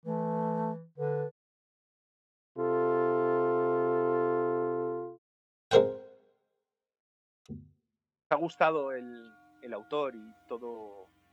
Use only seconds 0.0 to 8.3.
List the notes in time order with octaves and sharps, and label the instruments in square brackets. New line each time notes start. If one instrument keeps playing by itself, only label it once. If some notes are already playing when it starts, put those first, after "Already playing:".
[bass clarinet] E3 [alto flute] A3
[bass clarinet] D3 [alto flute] B4
[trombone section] C3 F4 A4
[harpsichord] G#3 C4 A#4 C5 F#5 G5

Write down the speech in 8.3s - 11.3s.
ha gustado el, el autor y todo,